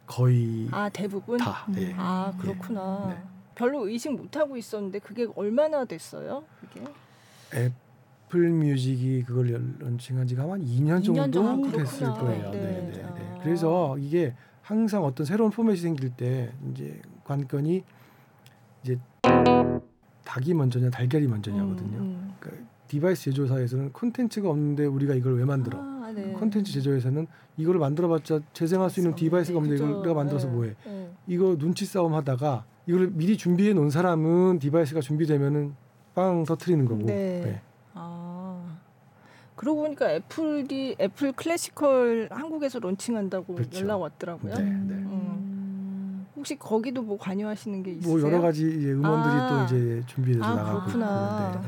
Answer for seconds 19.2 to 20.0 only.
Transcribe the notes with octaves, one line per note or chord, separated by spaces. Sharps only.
E2 B2 B3 C4
B3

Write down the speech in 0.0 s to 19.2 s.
거의 아 대부분. 다. 예. 아 그렇구나. 네. 별로 의식 못 하고 있었는데 그게 얼마나 됐어요? 그게? 애플 뮤직이 그걸 런칭한 지가 한 2년 2년 정도 정도 됐을. 거예요. 네. 네, 네, 네. 아. 그래서 이게 항상 어떤 새로운 포맷이 생길 때 이제 관건이 이제